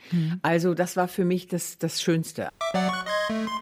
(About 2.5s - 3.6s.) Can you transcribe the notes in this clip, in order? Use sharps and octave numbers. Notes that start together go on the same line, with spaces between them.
E5 D6
F#3 D5 F#5
C#6 F#6
D#5 C6 G#6
A3
C6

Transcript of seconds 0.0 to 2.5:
Mhm. Also das war für mich das, das Schönste.